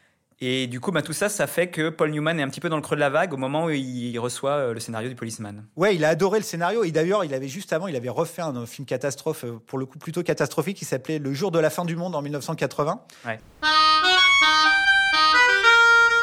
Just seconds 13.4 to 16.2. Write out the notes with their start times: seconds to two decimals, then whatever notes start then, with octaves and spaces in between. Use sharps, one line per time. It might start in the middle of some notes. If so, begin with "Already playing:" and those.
13.63 D#4
14.03 F#4
14.17 C#6
14.42 D#4
14.65 G5
14.86 G5
15.13 D#4
15.34 B4
15.48 G4
15.63 A#4
16.09 A#4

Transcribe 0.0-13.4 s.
Et du coup, bah, tout ça, ça fait que Paul Newman est un petit peu dans le creux de la vague au moment où il reçoit euh, le scénario du Policeman. Ouais, il a adoré le scénario et d'ailleurs, il avait juste avant, il avait refait un film catastrophe, euh, pour le coup plutôt catastrophique, qui s'appelait Le jour de la fin du monde en 1980. Ouais.